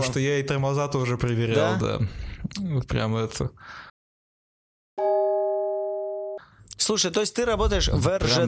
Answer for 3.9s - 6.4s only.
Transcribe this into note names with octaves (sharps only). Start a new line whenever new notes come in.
G4 D#5 G#5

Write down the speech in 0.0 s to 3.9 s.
что я и тормоза тоже проверял, Да? прям это.